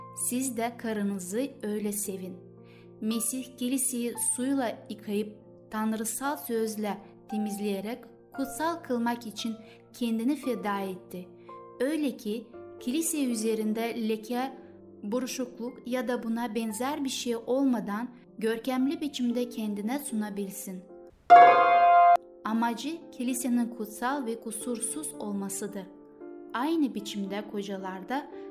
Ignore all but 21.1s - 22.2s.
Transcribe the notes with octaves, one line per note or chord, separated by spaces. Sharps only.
F5
C#5
C5
D#6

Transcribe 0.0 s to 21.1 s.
siz de karınızı öyle sevin. Mesih kiliseyi suyla yıkayıp tanrısal sözle temizleyerek kutsal kılmak için kendini feda etti. Öyle ki kilise üzerinde leke, buruşukluk ya da buna benzer bir şey olmadan görkemli biçimde kendine sunabilsin.